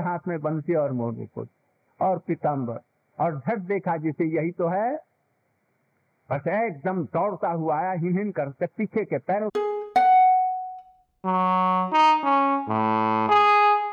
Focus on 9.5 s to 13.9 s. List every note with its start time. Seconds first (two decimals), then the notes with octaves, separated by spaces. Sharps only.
9.55 G#4
9.96 F#5
11.25 F#3
11.92 D#4
12.24 C#4
12.68 A2
13.29 G#4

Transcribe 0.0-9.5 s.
हाथ में बंसी और मोर मुकुट और पीताम्बर और झट देखा जिसे यही तो है बस एकदम दौड़ता हुआ आया हिन हिन करते पीछे के पैरों